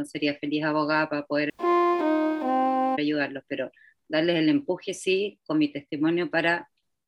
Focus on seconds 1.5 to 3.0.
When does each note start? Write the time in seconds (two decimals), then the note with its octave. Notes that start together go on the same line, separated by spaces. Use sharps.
1.61 F4
2.03 D#4
2.45 C4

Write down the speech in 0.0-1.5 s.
sería feliz abogada para poder